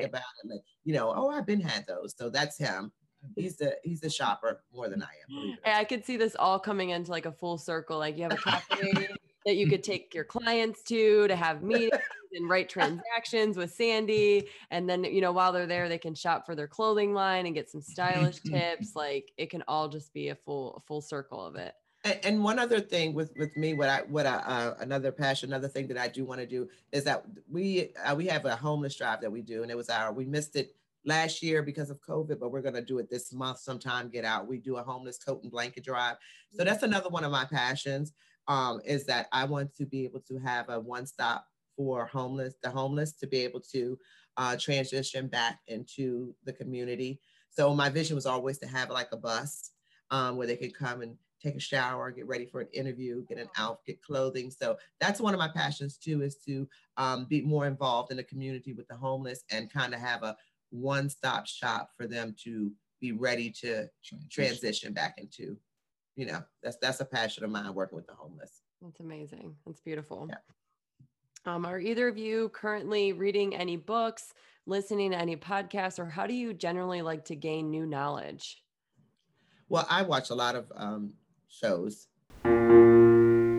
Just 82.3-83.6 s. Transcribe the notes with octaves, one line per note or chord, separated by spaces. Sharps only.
A#2
A#2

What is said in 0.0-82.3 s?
think about it. Like you know, oh, I've been had those. So that's him. He's the he's the shopper more than I am. believe it or Hey, I could see this all coming into like a full circle. Like you have a cafe that you could take your clients to to have meetings and write transactions with Sandy. And then, you know, while they're there, they can shop for their clothing line and get some stylish tips. Like it can all just be a full a full circle of it. And, and one other thing with with me, what I what I uh, another passion, another thing that I do want to do is that we uh, we have a homeless drive that we do, and it was our we missed it last year because of COVID, but we're going to do it this month sometime. Get out, we do a homeless coat and blanket drive, so that's another one of my passions. Um, is that I want to be able to have a one stop for homeless, the homeless, to be able to uh, transition back into the community. So my vision was always to have like a bus um, where they could come and take a shower, get ready for an interview, get an outfit, get clothing. So that's one of my passions too, is to um, be more involved in the community with the homeless and kind of have a one-stop shop for them to be ready to transition back into, you know, that's that's a passion of mine working with the homeless. That's amazing. That's beautiful. Yeah. Um, are either of you currently reading any books, listening to any podcasts, or how do you generally like to gain new knowledge? Well, I watch a lot of um, shows,